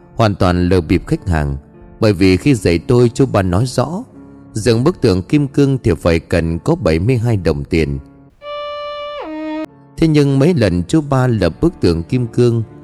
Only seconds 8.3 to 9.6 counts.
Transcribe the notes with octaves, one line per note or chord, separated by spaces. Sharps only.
D5
D#4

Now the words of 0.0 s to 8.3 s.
Hoàn toàn lừa bịp khách hàng, Bởi vì khi dạy tôi, chú ba nói rõ Dựng bức tượng kim cương thì phải cần có 72 đồng tiền.